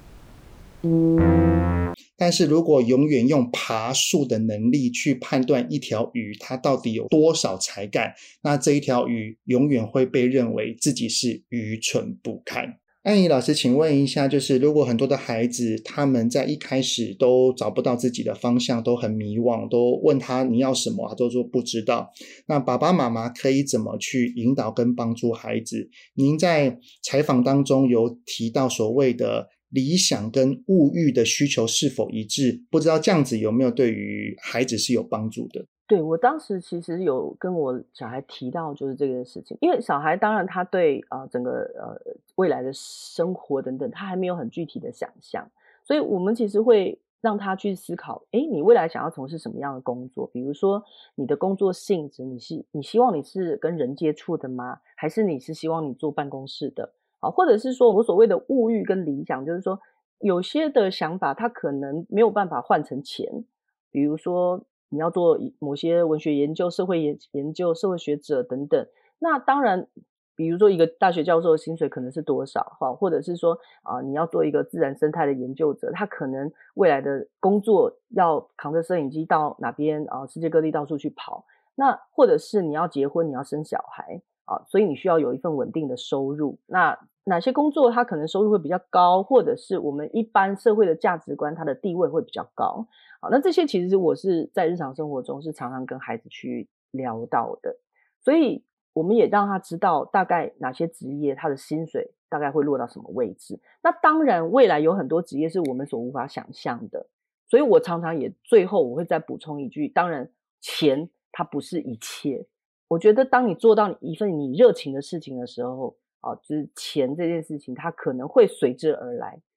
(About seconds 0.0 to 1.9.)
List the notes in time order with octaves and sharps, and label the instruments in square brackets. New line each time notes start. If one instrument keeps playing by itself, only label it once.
[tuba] E3
[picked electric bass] F2